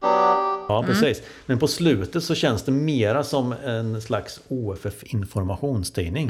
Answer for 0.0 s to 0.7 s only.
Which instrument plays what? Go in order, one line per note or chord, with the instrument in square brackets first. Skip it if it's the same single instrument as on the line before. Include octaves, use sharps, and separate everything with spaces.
[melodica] F#3 B3 D4 G4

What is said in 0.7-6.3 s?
Ja, Mm. precis. Men på slutet så känns det mera som en slags OFF informationstidning.